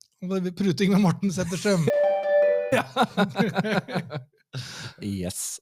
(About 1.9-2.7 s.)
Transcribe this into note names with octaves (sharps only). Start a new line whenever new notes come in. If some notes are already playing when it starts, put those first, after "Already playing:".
Already playing: D5
G5
D5
B4